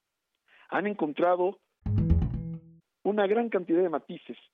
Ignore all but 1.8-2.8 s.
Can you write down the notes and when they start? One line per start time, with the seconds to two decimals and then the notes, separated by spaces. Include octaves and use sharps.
1.86 G#2
1.98 E3
2.10 E2
2.22 C#3
2.34 E3